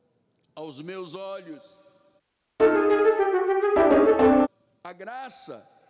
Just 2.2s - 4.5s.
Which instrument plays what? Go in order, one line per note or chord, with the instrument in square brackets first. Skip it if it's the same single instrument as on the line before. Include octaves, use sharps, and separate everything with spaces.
[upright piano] D#4 F4 [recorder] A4
[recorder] G#4
G#4
A4
G4
F#4
G4
G#4
[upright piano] D4 E4 [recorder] G4
[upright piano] C#4 D#4 [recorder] G#4
[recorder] A4
[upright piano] C4 D4 [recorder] A4